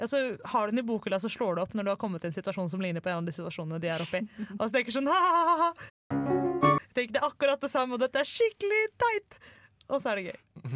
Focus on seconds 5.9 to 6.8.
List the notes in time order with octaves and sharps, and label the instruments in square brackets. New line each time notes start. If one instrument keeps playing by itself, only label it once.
[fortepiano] C#2
C#4 F#4
F4
[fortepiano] D3 [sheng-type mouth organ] D5 C#6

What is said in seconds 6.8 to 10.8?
det er akkurat det samme, og dette er skikkelig teit! Og så er det gøy.